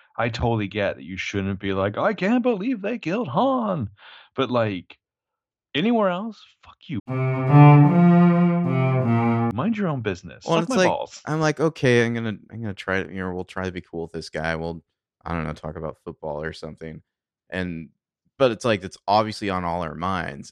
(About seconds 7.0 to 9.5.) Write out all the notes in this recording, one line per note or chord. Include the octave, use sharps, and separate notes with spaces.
C3
D3
F3
C3
A#2